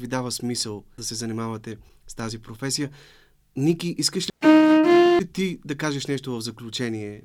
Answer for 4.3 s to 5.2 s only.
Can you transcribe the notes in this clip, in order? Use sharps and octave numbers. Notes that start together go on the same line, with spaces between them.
D#4
F4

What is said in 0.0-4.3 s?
ви дава смисъл да се занимавате с тази професия. Ники, искаш